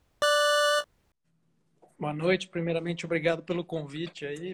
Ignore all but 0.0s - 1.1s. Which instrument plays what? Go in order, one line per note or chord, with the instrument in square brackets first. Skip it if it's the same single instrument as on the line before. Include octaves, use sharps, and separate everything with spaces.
[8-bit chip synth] D5 F#6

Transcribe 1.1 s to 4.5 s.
Boa noite, primeiramente obrigado pelo convite aí.